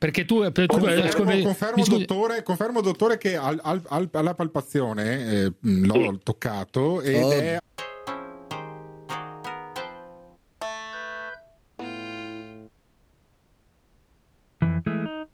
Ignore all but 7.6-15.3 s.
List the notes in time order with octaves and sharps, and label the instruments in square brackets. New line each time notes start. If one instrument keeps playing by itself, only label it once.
[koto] G#4 C5 C#5 D#5 E5
F3 C4 C#4 E4
D#3 G#3 G4 C5
D#3 A#3 D#4 F#4 G#4 D5
B3 A#4
F3 C4 B4 C5 G5 A5
[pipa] A3
[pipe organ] B4 G6
[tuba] A2 [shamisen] B3 [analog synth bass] E4 [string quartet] F4 G5
[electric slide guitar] F2 G#2 E3
E3 G#3 A3
D#4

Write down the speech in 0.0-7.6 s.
Perché tu, per- tu- eh, Confermo, scusi, confermo, dottore, confermo, dottore, che al- al- al- alla palpazione eh, mh, l'ho toccato ed è Oddio.